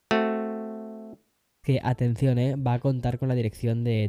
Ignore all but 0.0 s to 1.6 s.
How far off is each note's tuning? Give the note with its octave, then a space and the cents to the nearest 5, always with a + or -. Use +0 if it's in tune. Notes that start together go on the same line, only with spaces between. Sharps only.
A3 +0 C4 +0 F#4 +0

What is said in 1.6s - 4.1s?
que, atención, eh, va a contar con la dirección de